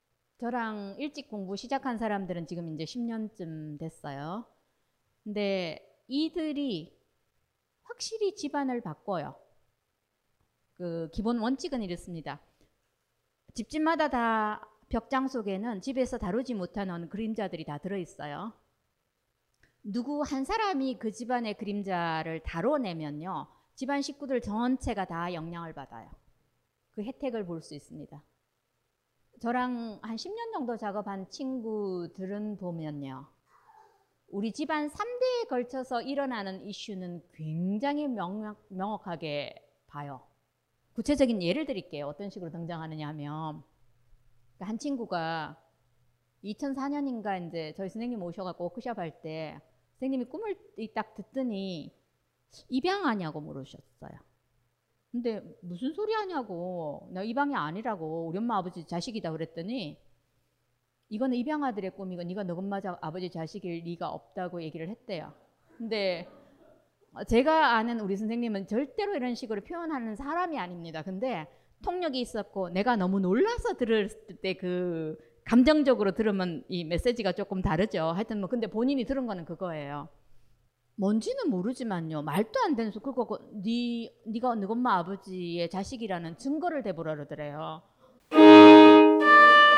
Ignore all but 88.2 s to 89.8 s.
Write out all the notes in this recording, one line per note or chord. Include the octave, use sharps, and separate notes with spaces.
D#4 G#4
D5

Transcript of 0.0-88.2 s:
저랑 일찍 공부 시작한 사람들은 지금 이제 10년쯤 됐어요. 근데 이들이 확실히 집안을 바꿔요. 그 기본 원칙은 이렇습니다. 집집마다 다 벽장 속에는 집에서 다루지 못하는 그림자들이 다 들어 있어요. 누구 한 사람이 그 집안의 그림자를 다뤄내면요. 집안 식구들 전체가 다 영향을 받아요. 그 혜택을 볼 수 있습니다. 저랑 한 10년 정도 작업한 친구들은 보면요. 우리 집안 3대에 걸쳐서 일어나는 이슈는 굉장히 명확, 명확하게 봐요. 구체적인 예를 드릴게요. 어떤 식으로 등장하느냐 하면 한 친구가 2004년인가 이제 저희 선생님 오셔갖고 워크숍 할 때 선생님이 꿈을 딱 듣더니 입양하냐고 물으셨어요. 근데 무슨 소리 하냐고 나 입양이 아니라고 우리 엄마 아버지 자식이다 그랬더니 이거는 입양아들의 꿈이고 네가 너 엄마 아버지 자식일 리가 없다고 얘기를 했대요. 근데 제가 아는 우리 선생님은 절대로 이런 식으로 표현하는 사람이 아닙니다. 근데 통역이 있었고 내가 너무 놀라서 들을 때 그 감정적으로 들으면 이 메시지가 조금 다르죠. 하여튼 뭐 근데 본인이 들은 거는 그거예요. 뭔지는 모르지만요. 말도 안 되는 소리. 그거 네 네가 너 엄마 아버지의 자식이라는 증거를 대보라 그러더래요.